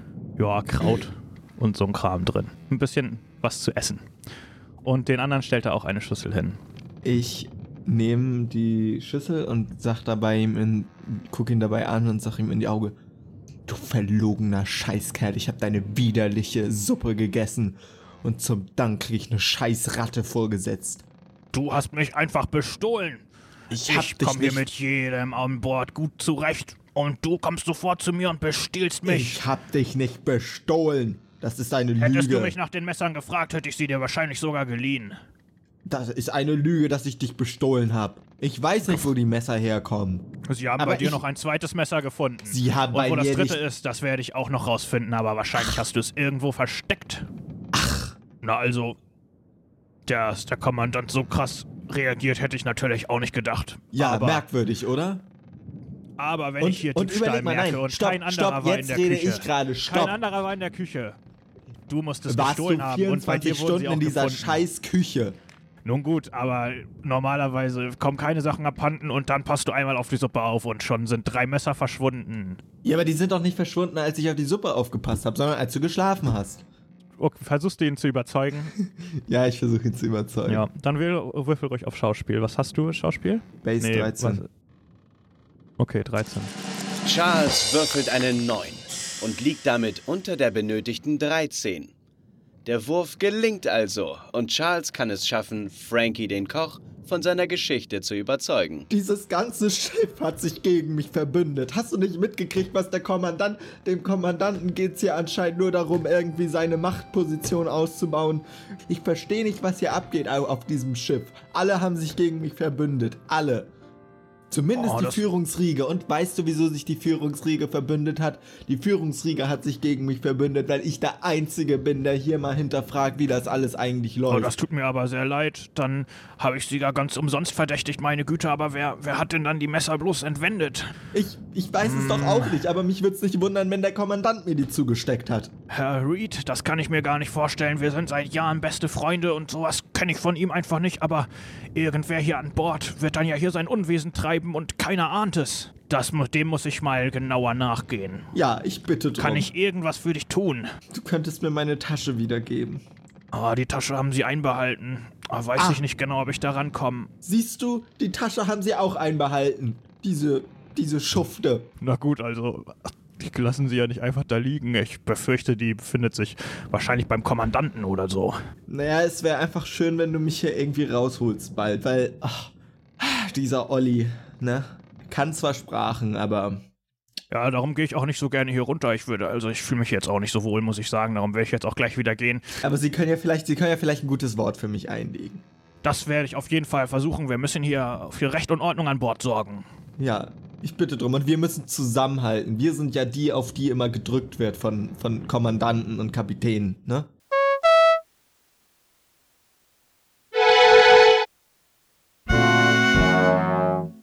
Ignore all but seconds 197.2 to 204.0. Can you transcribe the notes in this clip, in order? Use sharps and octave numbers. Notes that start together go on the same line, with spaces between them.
C#5
E5
A4 B4 F#5 G#5 A5
A#2 D3 A3 C4 F4 F#4 F#5
F#2 E3 E4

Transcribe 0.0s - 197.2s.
ja, Kraut und so ein Kram drin. Ein bisschen was zu essen. Und den anderen stellt er auch eine Schüssel hin. Ich nehme die Schüssel und sag dabei ihm in, guck ihn dabei an und sag ihm in die Auge, du verlogener Scheißkerl, ich hab deine widerliche Suppe gegessen und zum Dank krieg ich eine scheiß Ratte vorgesetzt. Du hast mich einfach bestohlen. Ich Ich komme hier mit jedem an Bord gut zurecht. Und du kommst sofort zu mir und bestiehlst mich. Ich hab dich nicht bestohlen. Das ist eine Hättest Lüge. du mich nach den Messern gefragt, hätte ich sie dir wahrscheinlich sogar geliehen. das ist eine Lüge, dass ich dich bestohlen hab. Ich weiß nicht, wo die Messer herkommen. Sie haben Aber bei dir noch ein zweites Messer gefunden. Sie haben Und bei wo das dritte ist, das werde ich auch noch rausfinden, aber wahrscheinlich hast du es irgendwo versteckt. Ach. Na also, dass der Kommandant so krass reagiert, hätte ich natürlich auch nicht gedacht. Ja, aber, merkwürdig, oder? aber wenn Und- ich hier und Diebstahl mal, merke nein, und stopp, kein anderer stopp, war in der Küche. ich gerade, stopp. Kein anderer war in der Küche. Du musstest Warst gestohlen haben und bei 24 dir wurden sie Stunden auch in dieser gefunden. scheiß Küche. Nun gut, aber normalerweise kommen keine Sachen abhanden und dann passt du einmal auf die Suppe auf und schon sind drei Messer verschwunden. Ja, aber die sind doch nicht verschwunden, als ich auf die Suppe aufgepasst habe, sondern als du geschlafen hast. Okay, versuchst du ihn zu überzeugen? Ja, ich versuche ihn zu überzeugen. ja. Dann würfel ruhig auf Schauspiel. Was hast du? Schauspiel? Base 13. was- Okay, 13. Charles würfelt eine 9. und liegt damit unter der benötigten 13. Der Wurf gelingt also und Charles kann es schaffen, Frankie den Koch von seiner Geschichte zu überzeugen. Dieses ganze Schiff hat sich gegen mich verbündet. Hast du nicht mitgekriegt, was der Kommandant. Dem Kommandanten geht's hier anscheinend nur darum, irgendwie seine Machtposition auszubauen. Ich verstehe nicht, was hier abgeht au- auf diesem Schiff. Alle haben sich gegen mich verbündet. Alle. Zumindest Oh, die Führungsriege. Und weißt du, wieso sich die Führungsriege verbündet hat? Die Führungsriege hat sich gegen mich verbündet, weil ich der Einzige bin, der hier mal hinterfragt, wie das alles eigentlich Oh, läuft. das tut mir aber sehr leid. Dann habe ich sie ja ganz umsonst verdächtigt, meine Güte. Aber wer, wer hat denn dann die Messer bloß entwendet? Ich, ich weiß es doch auch nicht, aber mich würde es nicht wundern, wenn der Kommandant mir die zugesteckt hat. Herr Reed, das kann ich mir gar nicht vorstellen. Wir sind seit Jahren beste Freunde und sowas kenne ich von ihm einfach nicht. Aber irgendwer hier an Bord wird dann ja hier sein Unwesen treiben und keiner ahnt es. Das, dem muss ich mal genauer nachgehen. Ja, ich bitte drum. Kann ich irgendwas für dich tun? Du könntest mir meine Tasche wiedergeben. Ah, die Tasche haben sie einbehalten. Ah, weiß Ah. ich nicht genau, ob ich da rankomme. Siehst du, die Tasche haben sie auch einbehalten. Diese, diese Schufte. Na gut, also die lassen sie ja nicht einfach da liegen. Ich befürchte, die befindet sich wahrscheinlich beim Kommandanten oder so. Naja, es wäre einfach schön, wenn du mich hier irgendwie rausholst bald, weil, ach, dieser Olli, ne? Kann zwar Sprachen, aber Ja, darum gehe ich auch nicht so gerne hier runter. Ich würde, also ich fühle mich jetzt auch nicht so wohl, muss ich sagen. Darum werde ich jetzt auch gleich wieder gehen. aber sie können ja vielleicht, sie können ja vielleicht ein gutes Wort für mich einlegen. Das werde ich auf jeden Fall versuchen. Wir müssen hier für Recht und Ordnung an Bord sorgen. Ja, ich bitte drum. Und wir müssen zusammenhalten. Wir sind ja die, auf die immer gedrückt wird von, von Kommandanten und Kapitänen, ne?